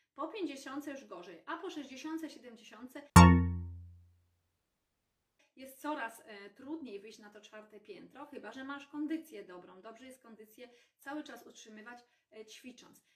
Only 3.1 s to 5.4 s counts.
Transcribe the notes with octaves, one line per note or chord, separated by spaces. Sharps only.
F2 F3 A#4 A5 A#5 C#6